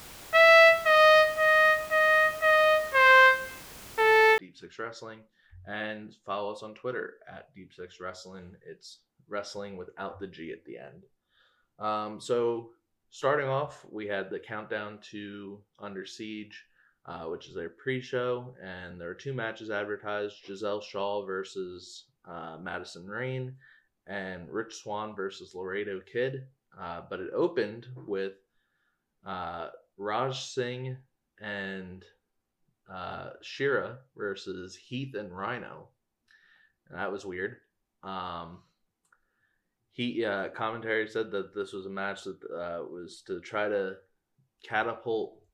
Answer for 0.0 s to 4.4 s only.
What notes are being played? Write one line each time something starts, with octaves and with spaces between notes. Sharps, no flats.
E5
D#5
D#5
D#5
D#5
C5
A4